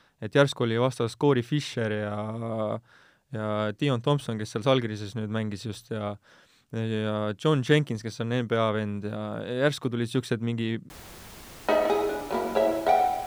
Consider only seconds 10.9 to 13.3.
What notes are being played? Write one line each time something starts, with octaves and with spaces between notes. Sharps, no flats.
D#4 D5 E5
E4 G#4
D4
F#3 A#3 E4
E4 C#5 E5
E5 F#5 G5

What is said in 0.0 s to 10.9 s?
et järsku oli vastas Corey Fisher ja ja Dion Thompson, kes seal Salgirises nüüd mängis just ja ja John Jenkins, kes on NBA vend ja järsku tulid niisugused mingi